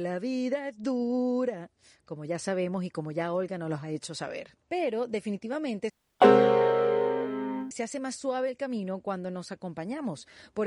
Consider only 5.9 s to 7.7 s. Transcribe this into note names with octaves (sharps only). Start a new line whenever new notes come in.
C3 G#3 C4 A#4 C5 C#5 F#5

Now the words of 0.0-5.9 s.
la vida es dura, como ya sabemos y como ya Olga nos los ha hecho saber. Pero definitivamente